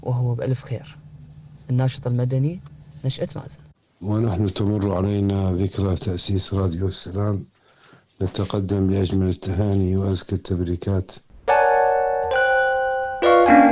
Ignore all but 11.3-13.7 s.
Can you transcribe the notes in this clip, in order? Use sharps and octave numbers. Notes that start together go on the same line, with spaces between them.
A#4 C#5 D5 F#5 G#5 A5
C5 G5 F#6
F4 B4 D5 D#5 F5 C#6
A#3 C#4 D4 F5 G5 G#5